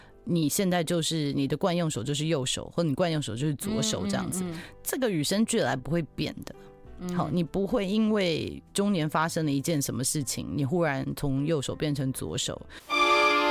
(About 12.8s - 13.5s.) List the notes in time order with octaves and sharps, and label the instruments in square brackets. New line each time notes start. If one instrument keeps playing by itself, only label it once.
[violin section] D4 F4 G#4 D6